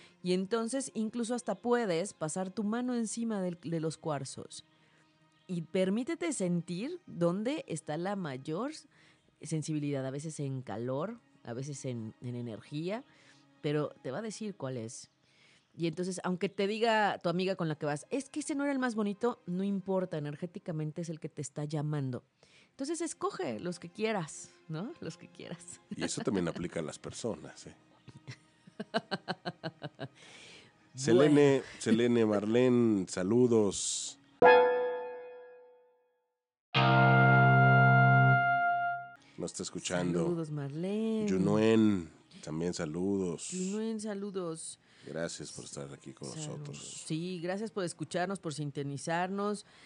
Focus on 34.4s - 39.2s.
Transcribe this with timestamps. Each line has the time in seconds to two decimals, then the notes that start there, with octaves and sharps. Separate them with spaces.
34.42 B4 F5 F#5 G#5 A5
36.76 C2 F5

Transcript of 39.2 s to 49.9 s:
Nos está escuchando. Saludos, Marlene. Junuen, también saludos. Junuen, saludos. Gracias por estar aquí con nosotros. Sí, gracias por escucharnos, por sintonizarnos.